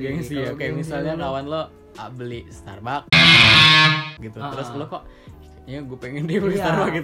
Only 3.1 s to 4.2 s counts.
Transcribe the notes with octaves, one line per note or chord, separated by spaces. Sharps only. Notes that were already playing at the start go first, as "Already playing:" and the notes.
E2
E3
A#2
A2
D#3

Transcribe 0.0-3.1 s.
gengsi ya. Kayak misalnya lu- kawan lo ah, beli Starbucks